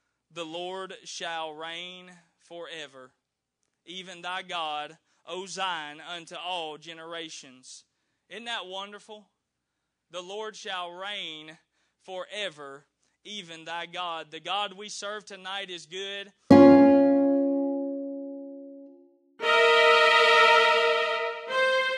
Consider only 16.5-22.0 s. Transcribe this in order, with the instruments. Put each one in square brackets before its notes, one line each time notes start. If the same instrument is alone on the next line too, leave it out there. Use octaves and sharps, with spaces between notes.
[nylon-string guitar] C#4 F4
[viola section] A#4 D#5 E5
C5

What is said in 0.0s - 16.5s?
The Lord shall reign forever, even thy God, O Zion, unto all generations. Isn't that wonderful? The Lord shall reign forever, even thy God. The God we serve tonight is good